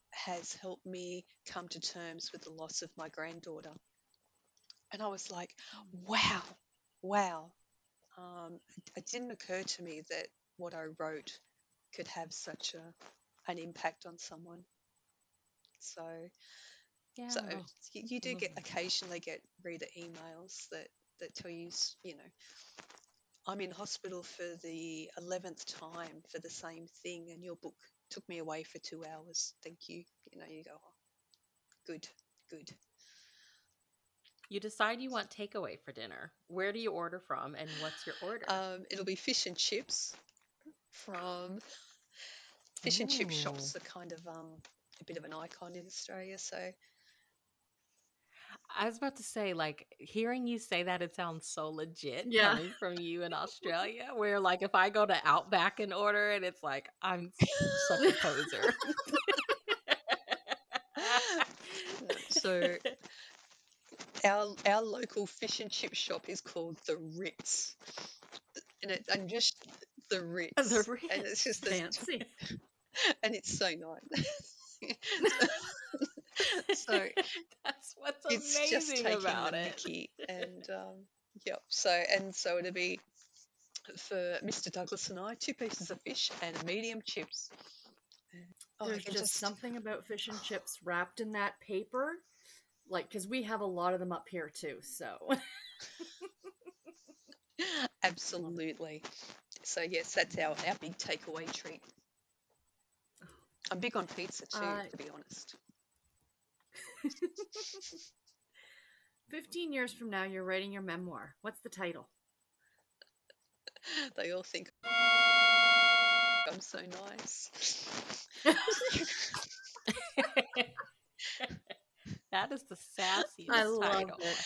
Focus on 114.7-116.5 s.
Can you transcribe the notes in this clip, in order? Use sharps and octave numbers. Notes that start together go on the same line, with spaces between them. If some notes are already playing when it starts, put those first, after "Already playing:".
F5 C#6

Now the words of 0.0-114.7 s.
has helped me come to terms with the loss of my granddaughter. And I was like, wow, wow. Um, it didn't occur to me that what I wrote could have such a an impact on someone. So, Yeah. so you, you do get occasionally get reader emails that that tell you, you know, I'm in hospital for the eleventh time for the same thing, and your book took me away for two hours. Thank you. You know, you go, oh, good, good. You decide you want takeaway for dinner. Where do you order from and what's your order? Um, it'll be fish and chips from fish and chip shops are kind of um, a bit of an icon in Australia. So I was about to say, like, hearing you say that, it sounds so legit Yeah. coming from you in Australia. Where, like, if I go to Outback and order it, it's like I'm such a poser. So our our local fish and chip shop is called the Ritz, and it and just the Ritz, The and it's just this, Fancy. and it's so nice. So That's what's it's just amazing taking about the it. Mickey, and um, yep. So and so it'll be for Mr. Douglas and I two pieces of fish and medium chips. Oh, There's can just, something about fish and chips wrapped in that paper. Like, because we have a lot of them up here too. So, Absolutely. So yes, that's our, our big takeaway treat. I'm big on pizza too, Uh, to be honest. 15 years from now, you're writing your memoir. What's the title? They all think